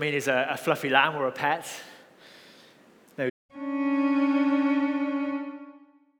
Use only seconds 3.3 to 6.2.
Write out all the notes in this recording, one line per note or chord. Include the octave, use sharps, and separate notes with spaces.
C#4 D4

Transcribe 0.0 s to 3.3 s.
mean he's a, a fluffy lamb or a pet. No,